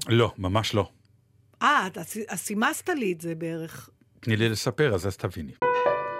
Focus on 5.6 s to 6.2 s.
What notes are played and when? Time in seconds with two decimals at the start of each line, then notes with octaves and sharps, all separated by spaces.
5.62 B4
5.86 D5